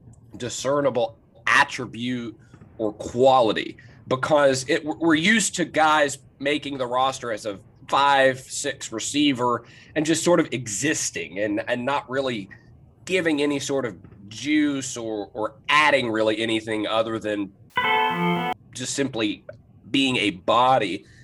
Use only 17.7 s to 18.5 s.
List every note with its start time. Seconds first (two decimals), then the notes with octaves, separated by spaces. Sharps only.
17.77 B4
17.84 B3 A4 C5
18.10 F3
18.36 B3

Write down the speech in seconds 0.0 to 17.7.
discernible attribute or quality. Because it, we're used to guys making the roster as a five, six receiver and just sort of existing and, and not really giving any sort of juice or or adding really anything other than